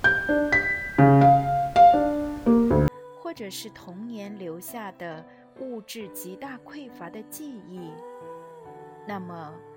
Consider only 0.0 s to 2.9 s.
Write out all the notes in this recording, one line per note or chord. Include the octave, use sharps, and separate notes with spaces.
G6
D4
B6
C#3
F5
F5
D4
A#3
D2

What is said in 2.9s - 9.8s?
或者是童年留下的物质极大匮乏的记忆，那么